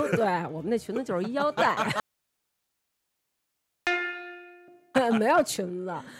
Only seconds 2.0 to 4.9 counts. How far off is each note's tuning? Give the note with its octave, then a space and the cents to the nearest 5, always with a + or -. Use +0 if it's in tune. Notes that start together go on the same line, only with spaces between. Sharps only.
F4 +15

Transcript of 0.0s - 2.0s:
对我们那裙子就是一腰带，